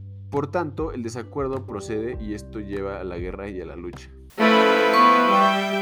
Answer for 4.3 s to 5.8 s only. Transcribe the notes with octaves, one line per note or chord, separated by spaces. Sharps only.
F3 A3 C#4 E4 B4 B5
B3 C#6
G3 E5 G5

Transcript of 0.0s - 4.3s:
por tanto, el desacuerdo procede y esto lleva a la guerra y a la lucha.